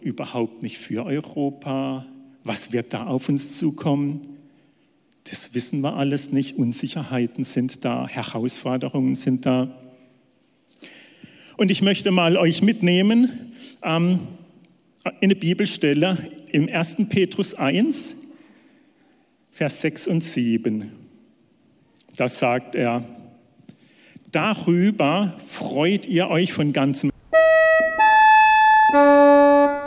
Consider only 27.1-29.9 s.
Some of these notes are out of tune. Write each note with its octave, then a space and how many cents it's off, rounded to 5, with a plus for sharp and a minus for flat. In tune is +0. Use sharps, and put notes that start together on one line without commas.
E5 -45
A5 -25
D4 -45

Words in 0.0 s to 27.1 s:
überhaupt nicht für Europa. Was wird da auf uns zukommen? Das wissen wir alles nicht. Unsicherheiten sind da, Herausforderungen sind da. Und ich möchte mal euch mitnehmen ähm, in eine Bibelstelle im 1. Petrus 1, Vers 6 und 7. Da sagt er, darüber freut ihr euch von ganzem